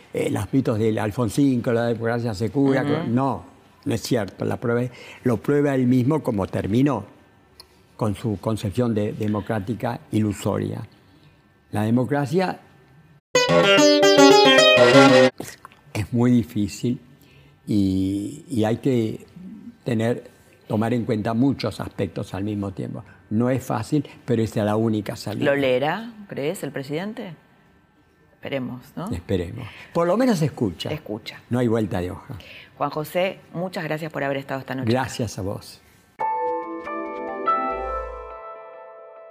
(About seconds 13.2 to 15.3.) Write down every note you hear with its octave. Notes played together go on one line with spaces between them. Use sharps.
B4
E2
G3
D4
G4
C#4
G#4
C4
D#5
A#2
C3
B2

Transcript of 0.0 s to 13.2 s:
eh, los mitos del Alfonsín, con la democracia se cura, no, no es cierto. La prueba, lo prueba él mismo como terminó con su concepción de democrática ilusoria. La democracia